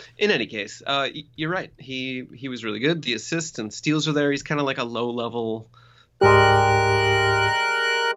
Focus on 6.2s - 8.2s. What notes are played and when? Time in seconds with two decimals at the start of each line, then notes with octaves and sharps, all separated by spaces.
6.21 C#2 G#2 G3 G#3 G4 A#4 F#6